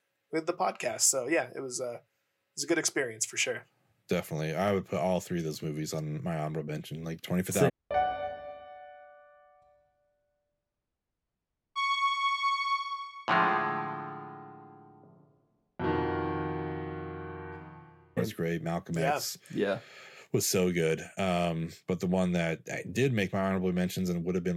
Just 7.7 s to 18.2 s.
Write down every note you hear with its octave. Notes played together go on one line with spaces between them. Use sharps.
D5 F#5
C#6
A2 D3 F3 G#3
F2 B2 D#3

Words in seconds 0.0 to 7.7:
with the podcast. So yeah, it was a it was a good experience for sure. Definitely, I would put all three of those movies on my honorable mention. Like Twenty Fifth Same.